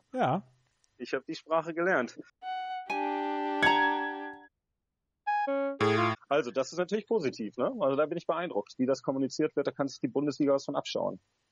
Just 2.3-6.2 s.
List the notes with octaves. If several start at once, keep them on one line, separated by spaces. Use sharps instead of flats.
F#5
D4 G4 G#5
F#5 A#5 G#6
G#5
C#4
A2 G#4
F4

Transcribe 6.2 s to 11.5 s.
Also das ist natürlich positiv. Ne? Also da bin ich beeindruckt, wie das kommuniziert wird. Da kann sich die Bundesliga was von abschauen.